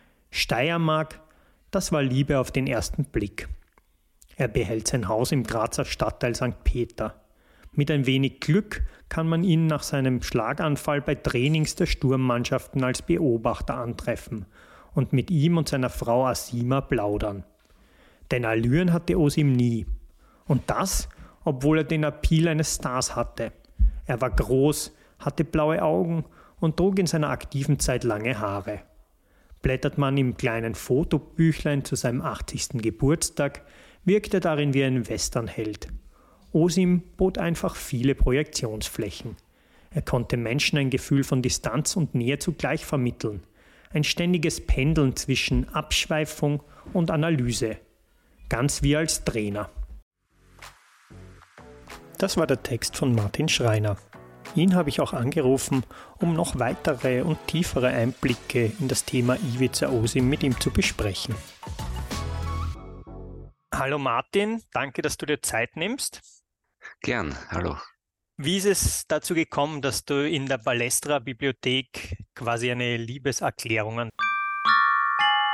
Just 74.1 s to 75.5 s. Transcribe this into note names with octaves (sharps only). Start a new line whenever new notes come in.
D6 G6 D7
C#6 D6 E6 F6 A6 A#6
G#5 A6 C7 F#7